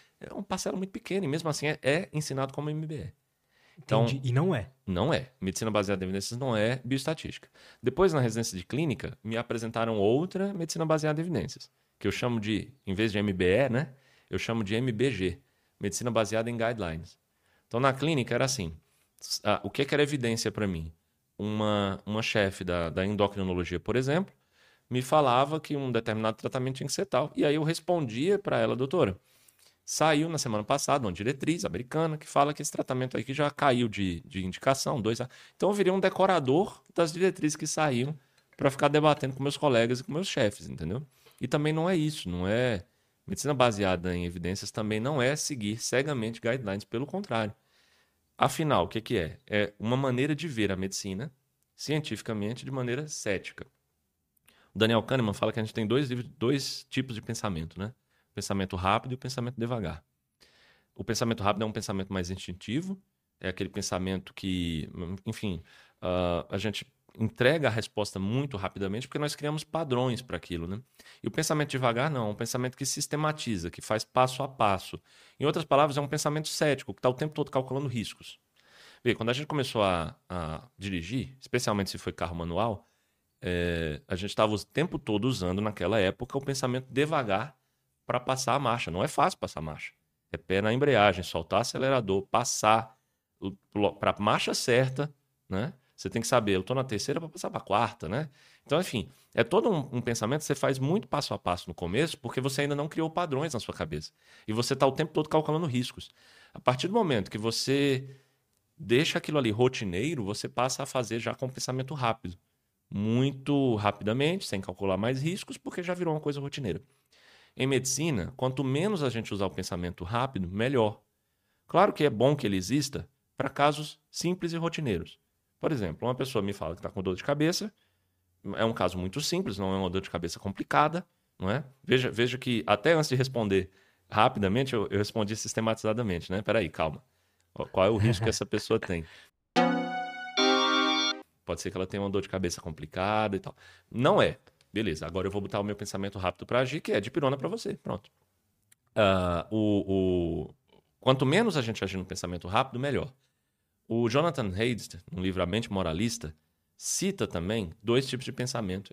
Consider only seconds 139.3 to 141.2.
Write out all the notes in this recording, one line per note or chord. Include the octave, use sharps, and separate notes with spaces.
F3 B3 C#4 F#5
C4 D#4 G4 C#6 D6 F6